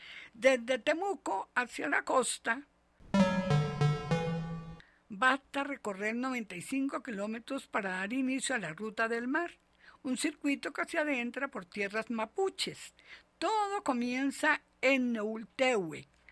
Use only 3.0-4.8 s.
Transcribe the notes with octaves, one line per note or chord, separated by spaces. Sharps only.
G3
F#3
D3
D3
E3